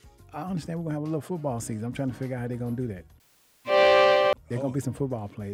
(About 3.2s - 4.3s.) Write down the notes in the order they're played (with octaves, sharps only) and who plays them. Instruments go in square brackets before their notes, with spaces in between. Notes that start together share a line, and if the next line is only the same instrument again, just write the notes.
[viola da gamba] G4 C5 D5